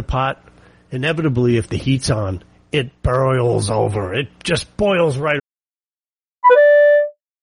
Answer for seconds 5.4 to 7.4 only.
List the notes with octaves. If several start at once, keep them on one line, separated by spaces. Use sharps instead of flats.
B5
B4
D5